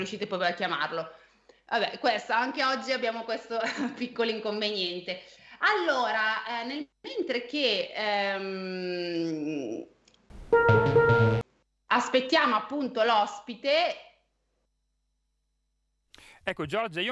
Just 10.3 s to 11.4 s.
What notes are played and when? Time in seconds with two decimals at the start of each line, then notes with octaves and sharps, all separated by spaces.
10.53 A#4
10.68 A2
10.74 A4
10.86 C#3
10.96 A#4
11.09 A#2
11.17 A2